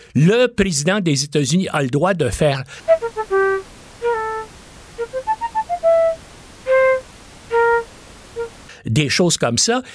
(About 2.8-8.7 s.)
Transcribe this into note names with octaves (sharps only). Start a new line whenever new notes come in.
E5
A#4
A4
G4
A#4
A4
A#4
C5
A5
A#5
A5
F5
E5
C5
A#4
A#4